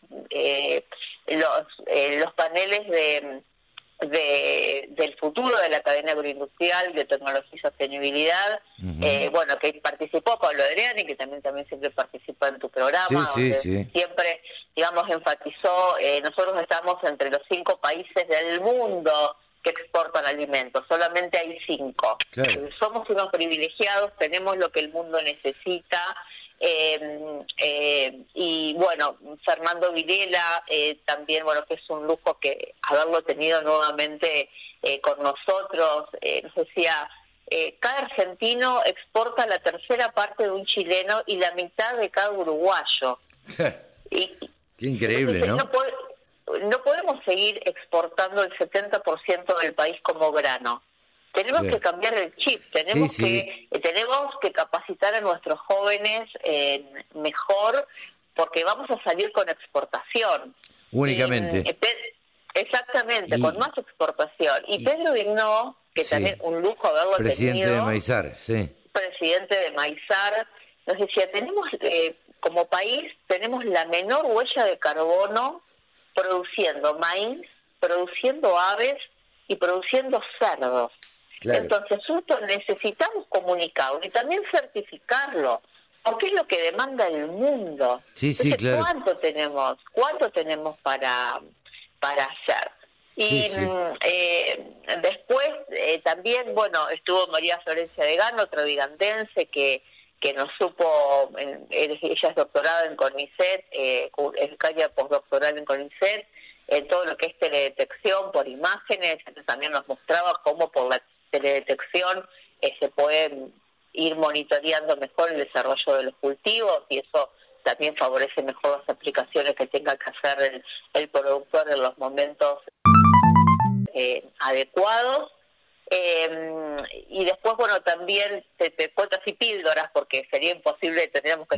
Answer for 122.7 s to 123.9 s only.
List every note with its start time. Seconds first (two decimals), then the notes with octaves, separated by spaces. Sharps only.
122.85 G2 E3 A3 D6
122.94 E6
123.04 D6
123.14 B5
123.23 G2 E3 A3 A5
123.36 B5
123.47 C6
123.60 B2 G3 A5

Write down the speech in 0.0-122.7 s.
eh, los, eh, los paneles de, de- del futuro de la cadena agroindustrial, de tecnología y sostenibilidad, eh, bueno, que participó Pablo Adriani, que también, también siempre participa en tu programa, Sí, sí. siempre, digamos, enfatizó, eh, nosotros estamos entre los cinco países del mundo que exportan alimentos, solamente hay cinco. Claro. Eh, Somos unos privilegiados, tenemos lo que el mundo necesita. eh, eh, y bueno, Fernando Videla eh, también, bueno, que es un lujo que haberlo tenido nuevamente eh, con nosotros, eh, nos decía, eh, cada argentino exporta la tercera parte de un chileno y la mitad de cada uruguayo. Y, Qué increíble, ¿no? puede- no podemos seguir exportando el 70% del país como grano. Tenemos que cambiar el chip, tenemos Sí, sí. que eh, tenemos que capacitar a nuestros jóvenes eh, mejor porque vamos a salir con exportación. Únicamente. Y, eh, exactamente, Y- con más exportación. Y, Pedro Vignó, que Sí. también un lujo haberlo Presidente tenido de Maizar, sí. presidente de Maizar, nos decía, tenemos, eh, como país, tenemos la menor huella de carbono produciendo maíz, produciendo aves y produciendo cerdos. Claro. Entonces, nosotros necesitamos comunicarlo y también certificarlo, porque es lo que demanda el mundo. Sí, sí, Entonces, claro. ¿Cuánto tenemos? ¿Cuánto tenemos para, para hacer? Y Sí, sí. mm, eh, después eh, también, bueno, estuvo María Florencia de Gano, otra vigandense que que nos supo, ella es doctorada en CONICET, eh, es becaria postdoctoral en CONICET, en todo lo que es teledetección por imágenes, también nos mostraba cómo por la teledetección eh, se puede ir monitoreando mejor el desarrollo de los cultivos y eso también favorece mejor las aplicaciones que tenga que hacer el, el productor en los momentos